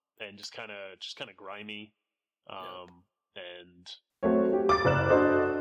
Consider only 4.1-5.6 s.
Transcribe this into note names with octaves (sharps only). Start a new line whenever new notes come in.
F#3 A3 C4 F#4 C#5
G4
D6 A6
F#1 D5 F#6 E7
D4 F#4 A4 C5 D5 D#5